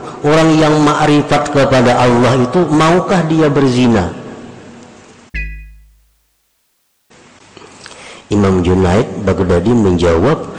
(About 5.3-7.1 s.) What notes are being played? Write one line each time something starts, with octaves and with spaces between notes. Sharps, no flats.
G#1 G#6 B6 D#7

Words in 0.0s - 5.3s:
orang yang ma'rifat kepada Allah itu maukah dia berzina?